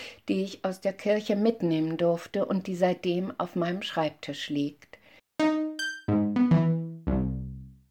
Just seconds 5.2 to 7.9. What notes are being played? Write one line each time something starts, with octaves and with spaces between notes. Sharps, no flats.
D#4
G6
G#2
B3
E3
C2